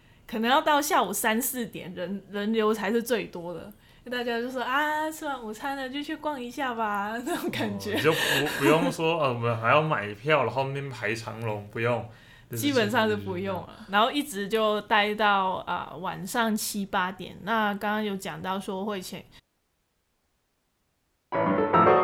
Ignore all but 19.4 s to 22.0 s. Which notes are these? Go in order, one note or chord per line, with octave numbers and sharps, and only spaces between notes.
A1 C#5 B5
G2
A4
G#1 A2 F3 A#5 E6
F#4 A4 C5 D5 C#6 D#6